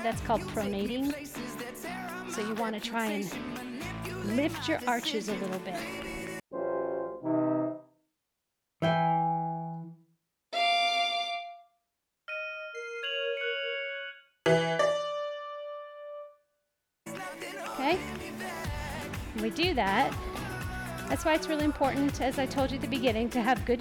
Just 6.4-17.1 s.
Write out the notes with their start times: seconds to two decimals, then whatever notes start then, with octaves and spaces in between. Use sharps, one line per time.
6.53 A1 F#3 C#4 F4 G4 C5
7.22 C3 E3 D#4
8.82 E3 E5 G5 G#5
10.53 F5 D6
12.28 D#5 F6 D#7
12.75 A#4 C7
13.03 C#5 G#6 F7 F#7
13.37 F#6 C#7
14.46 E3
14.79 D5